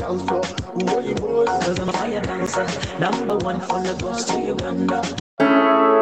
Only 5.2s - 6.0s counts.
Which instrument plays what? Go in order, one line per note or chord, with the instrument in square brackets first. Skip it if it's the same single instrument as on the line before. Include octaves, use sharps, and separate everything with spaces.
[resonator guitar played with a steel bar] A3 C#4 [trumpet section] E4 G#4 C#5 E5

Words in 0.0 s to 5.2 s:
dance floor. Boy, boy, Cause I'm a fire dancer. Number one from the bus to Uganda.